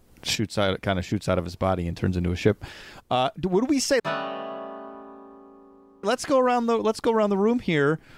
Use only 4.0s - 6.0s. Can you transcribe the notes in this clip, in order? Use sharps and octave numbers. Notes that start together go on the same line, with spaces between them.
G3 A3 B3 C#4 B4 D#5